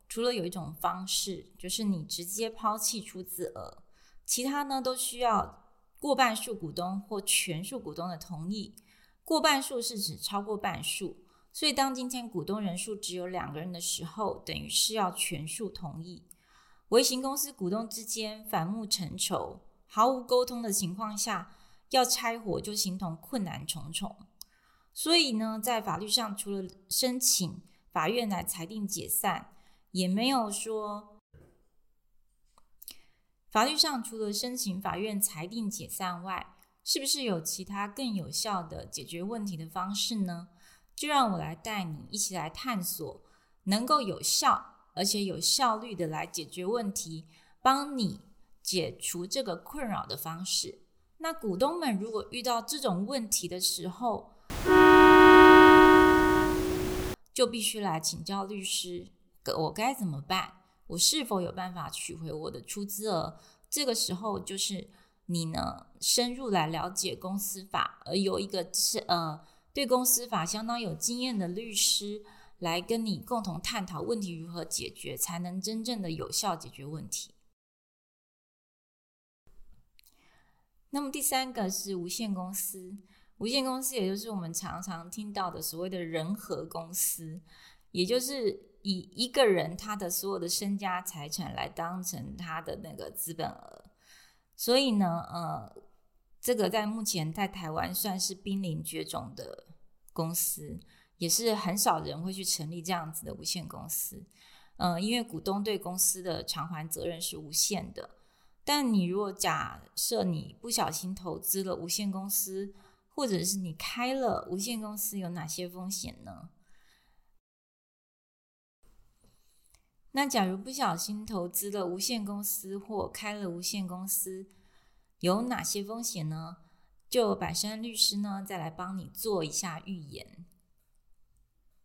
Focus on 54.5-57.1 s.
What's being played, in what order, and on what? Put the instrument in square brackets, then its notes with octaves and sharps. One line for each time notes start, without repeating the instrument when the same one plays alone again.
[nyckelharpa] D#4 F#4